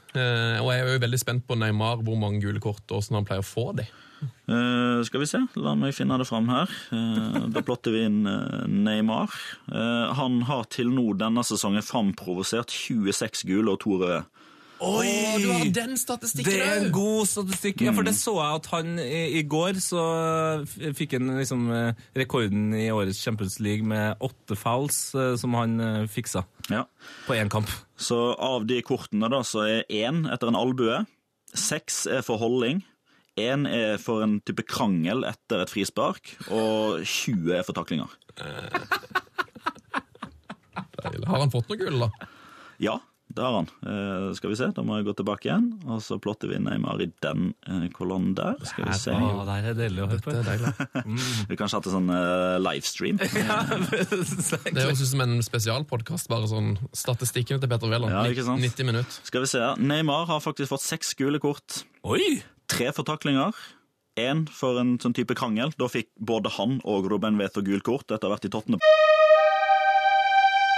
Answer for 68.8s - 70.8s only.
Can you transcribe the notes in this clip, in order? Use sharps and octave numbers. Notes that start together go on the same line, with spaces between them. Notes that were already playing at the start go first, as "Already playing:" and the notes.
Already playing: D#5
G5